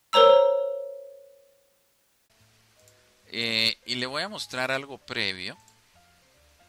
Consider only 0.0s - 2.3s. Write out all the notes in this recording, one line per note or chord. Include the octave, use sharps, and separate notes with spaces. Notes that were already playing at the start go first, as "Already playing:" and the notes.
A#4 C5 C#5 A#5 E6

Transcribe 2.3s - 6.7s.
Eh, y le voy a mostrar algo previo.